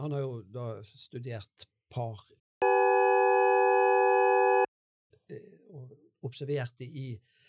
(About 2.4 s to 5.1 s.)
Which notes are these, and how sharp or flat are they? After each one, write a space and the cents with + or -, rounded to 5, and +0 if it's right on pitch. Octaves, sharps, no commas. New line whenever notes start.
G4 -20 B4 +0 G#5 +35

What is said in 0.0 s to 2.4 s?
han har jo da studert par